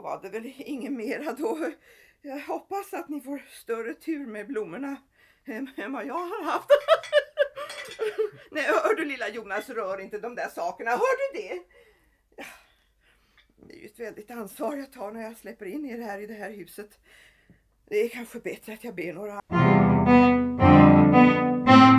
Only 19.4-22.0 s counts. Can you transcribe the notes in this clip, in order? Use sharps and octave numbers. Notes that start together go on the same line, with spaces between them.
E2 C3 G3 F4
B3
F2 D3 G3 C4
B3
A2 C4